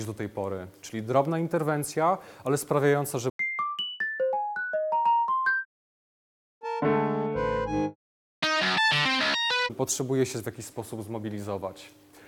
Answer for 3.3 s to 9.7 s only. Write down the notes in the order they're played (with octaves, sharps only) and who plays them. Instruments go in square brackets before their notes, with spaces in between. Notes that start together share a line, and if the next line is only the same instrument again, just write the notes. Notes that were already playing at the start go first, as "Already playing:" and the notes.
[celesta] C7
D6
F#7
A6
C5
G#5
F#6
D#5
A#5
A#5
C6
G6
[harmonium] A#4 A5
[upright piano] D3 A3 [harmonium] G#3
[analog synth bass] A1 [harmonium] B4 C5
[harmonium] G#2 D#3 G#5
[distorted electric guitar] D#4
F#2
A5
D3
C4
C#2
A#5
B4